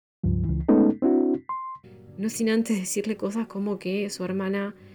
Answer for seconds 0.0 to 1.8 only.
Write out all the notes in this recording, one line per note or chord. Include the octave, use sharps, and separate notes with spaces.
C#2 G2 F3
C#2 E3
G#3 A3 B3 C#4 D#4 A4
C4 D4 E4 F#4
C6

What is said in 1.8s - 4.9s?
no sin antes decirle cosas como que su hermana